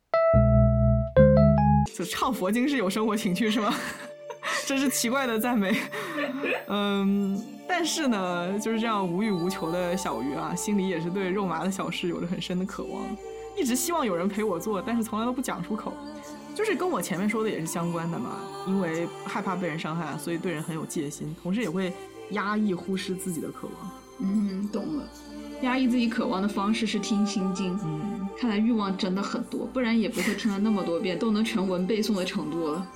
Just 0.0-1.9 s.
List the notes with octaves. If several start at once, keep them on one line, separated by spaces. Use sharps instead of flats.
E5
C2 B2 G#3
D2 D3 G#3 C5
E5
G#5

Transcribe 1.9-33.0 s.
就唱佛经是有生活情趣是吗？真是奇怪的赞美。嗯。但是呢，就是这样无欲无求的小鱼啊，心里也是对肉麻的小事有着很深的渴望，一直希望有人陪我做，但是从来都不讲出口，就是跟我前面说的也是相关的嘛。因为害怕被人伤害，所以对人很有戒心，同时也会压抑、忽视自己的渴望。嗯，懂了。压抑自己渴望的方式是听心经。嗯，看来欲望真的很多，不然也不会听了那么多遍，都能全文背诵的程度了。